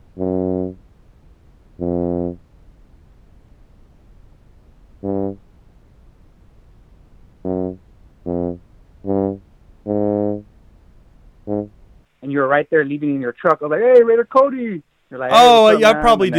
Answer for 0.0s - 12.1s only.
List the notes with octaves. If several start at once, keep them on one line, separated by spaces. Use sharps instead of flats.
F#2
F2
G2
F#2
F2
G2
G#2
G#2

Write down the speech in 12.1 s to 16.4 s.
and you were right there leaving in your truck. I was like, "Hey, Raider Cody." You're like, Oh, what's up, yeah, I probably do